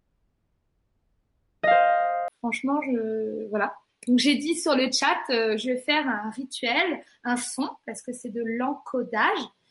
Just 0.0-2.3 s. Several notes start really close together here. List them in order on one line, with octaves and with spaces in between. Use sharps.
D#5 F5 C5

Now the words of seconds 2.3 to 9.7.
Franchement, je voilà. Donc j'ai dit sur le chat, je vais faire un rituel, un son, parce que c'est de l'encodage.